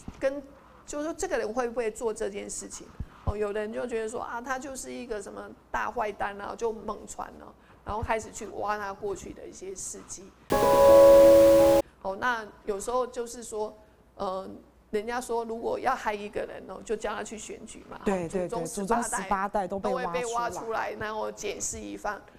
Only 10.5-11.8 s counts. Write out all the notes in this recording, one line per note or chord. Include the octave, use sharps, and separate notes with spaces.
G#3 C#5
B4
C#5
E4
E4
G#3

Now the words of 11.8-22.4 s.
哦，那有时候就是说，呃，人家说如果要害一个人哦，就叫他去选举嘛，对对对，祖宗十八代都被挖出来，都会被挖出来，然后检视一番。